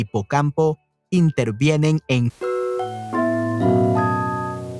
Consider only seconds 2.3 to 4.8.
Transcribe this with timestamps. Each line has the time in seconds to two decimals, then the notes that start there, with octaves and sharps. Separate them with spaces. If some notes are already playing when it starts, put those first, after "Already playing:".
2.41 F#4 B4 E6
2.79 A2 F#5
3.13 B3 E4 E5 C6 A6
3.60 F#2 B2 E5 F5 B5
3.95 A5 D#6 G#6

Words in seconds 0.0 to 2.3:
hipocampo intervienen en